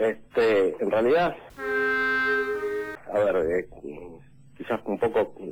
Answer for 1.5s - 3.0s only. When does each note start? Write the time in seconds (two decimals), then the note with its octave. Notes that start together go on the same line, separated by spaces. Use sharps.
1.59 C4 G#4
2.55 D#4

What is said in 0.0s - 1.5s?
este, en realidad,